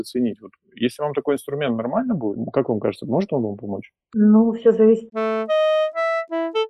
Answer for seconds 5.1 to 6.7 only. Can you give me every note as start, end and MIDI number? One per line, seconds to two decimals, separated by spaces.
5.15 5.43 57
5.49 5.86 75
5.96 6.20 76
6.31 6.48 64
6.54 6.62 69